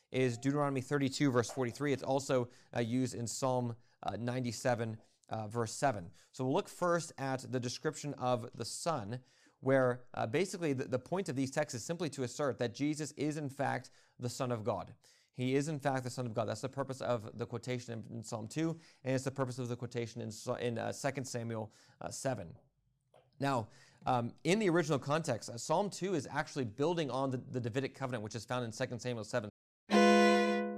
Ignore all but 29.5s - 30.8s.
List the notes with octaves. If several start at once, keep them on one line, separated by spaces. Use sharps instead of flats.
G#3 F4 B4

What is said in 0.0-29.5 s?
is Deuteronomy 32, verse 43. It's also uh, used in Psalm uh, 97, uh, verse 7. So we'll look first at the description of the Son, where uh, basically the, the point of these texts is simply to assert that Jesus is, in fact, the Son of God. He is, in fact, the Son of God. That's the purpose of the quotation in, Psalm 2, and it's the purpose of the quotation in, in uh, 2 Samuel uh, 7. Now, um, in the original context, uh, Psalm 2 is actually building on the, the, Davidic covenant, which is found in 2 Samuel 7.